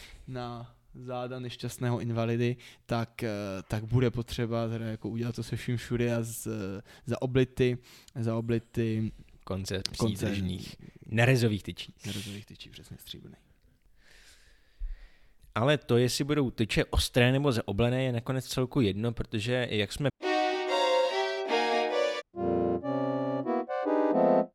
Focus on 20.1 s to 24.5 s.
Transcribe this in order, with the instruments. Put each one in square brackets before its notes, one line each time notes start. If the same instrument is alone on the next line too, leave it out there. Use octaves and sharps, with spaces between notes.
[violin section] D#4 F#4 G4
C5 C#5 F5 A#5
G4 E5
A#3 D#4 F#4 G#5
B4 C#5 D5
[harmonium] F2 A#2 G3 F4
C3 C#4 D5
A#3 B3 E4 F#4
C5 D5 F#5
D4 D#4 G4 G#4 B4
F3 G#3 A3 B3 C4